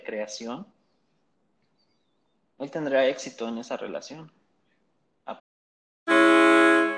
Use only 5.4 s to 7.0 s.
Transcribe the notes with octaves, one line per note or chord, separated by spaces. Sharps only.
G#3 C#4 E4